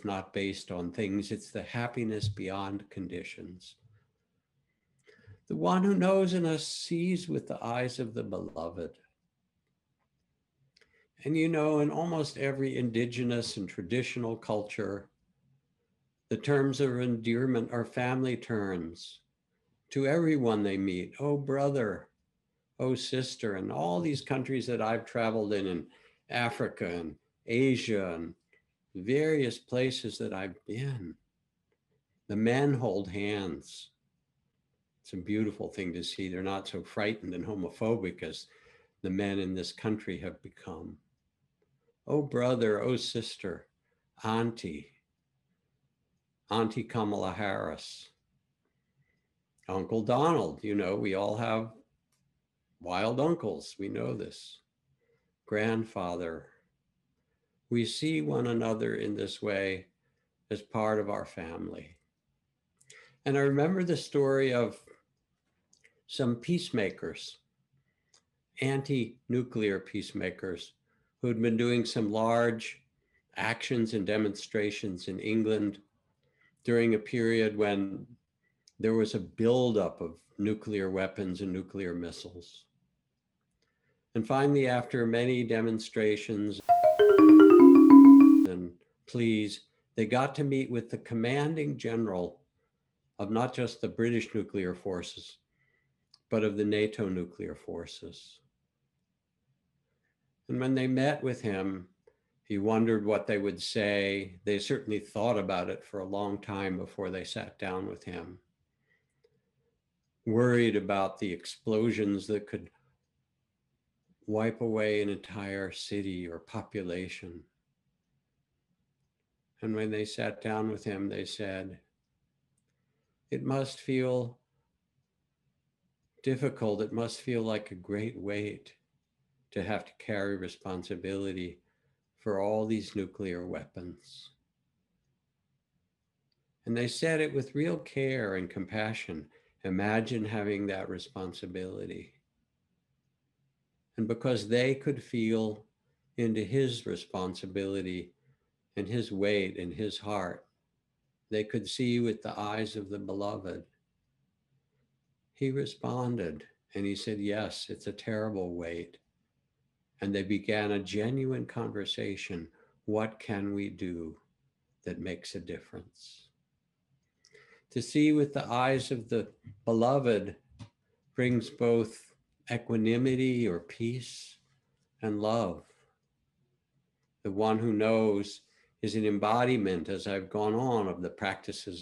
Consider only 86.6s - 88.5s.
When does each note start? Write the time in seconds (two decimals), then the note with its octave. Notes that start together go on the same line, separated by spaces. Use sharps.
86.69 F5
86.84 D#5
86.99 G#4
87.09 G4
87.18 D#4
87.29 D#4
87.40 G4
87.50 F4
87.60 C#4
87.75 D#4
87.90 C#4
88.05 C#4
88.21 D#4